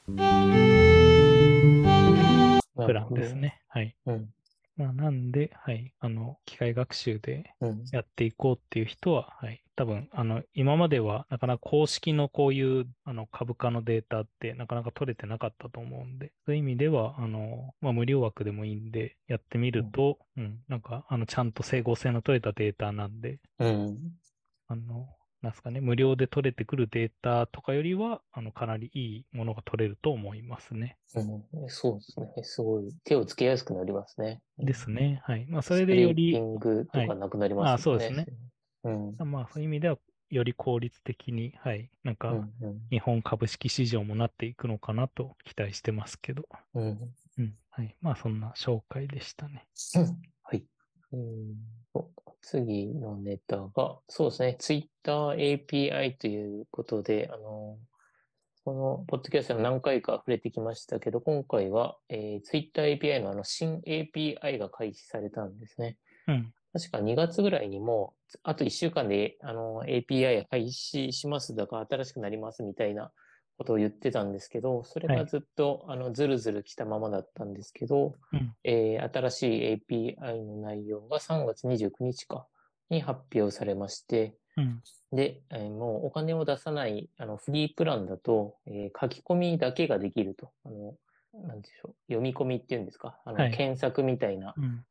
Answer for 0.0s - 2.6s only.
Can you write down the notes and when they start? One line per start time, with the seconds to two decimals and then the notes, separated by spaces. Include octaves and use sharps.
0.08 G2
0.19 G4
0.31 G2
0.52 B2 A4
0.75 E2
0.96 B2
1.18 D3
1.40 D3
1.63 D3
1.85 G2 G4
2.07 E3
2.17 G4
2.29 B3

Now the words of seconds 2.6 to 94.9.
なプランですね。はい。うん。まあ、なんで、はい。あの、機械学習でうん。やっていこうっていう人は、はい。多分、あの、今まではなかなか公式のこういう、あの、株価のデータってなかなか取れてなかったと思うんで、そういう意味では、あの、まあ、無料枠でもいいんで、やってみると、うん、なんか、あの、ちゃんと整合性の取れたデータなんで、うん。あの、なんすかね、無料で取れてくるデータとかよりは、あの、かなりいいものが取れると思いますね。うん。そうですね。すごい。手をつけやすくなりますね。ですね。はい。まあ、それでよりーピ、ングとかなくなりますよね。はいあそうですね。まあ、そういう意味では、より効率的に、はい。なんうん。か、うん。日本株式市場もなっていくのかなと期待してますけど。うん。うん。うん。はい。まあ、そんな紹介でしたね。はい。うんと次のネタが、そうですね。Twitter API ということで、あの、このポッドキャストの何回か触れてきましたけど、今回は、えー、Twitter API のあの新 API が開始されたんですね。うん。確か2月ぐらいにもう、あと1週間であの API 廃止しますだから新しくなりますみたいな ことを言ってたんですけど、それがずっと、あのずるずる来たままだったんですけど、うんえー新しい API の内容が3月29日か に発表されまして、うん。で、えーもうお金を出さないあのフリープランだと、えー書き込みだけができると。あの、なんでしょう？読み込みっていうんですか？あの、はい検索みたいな、うん。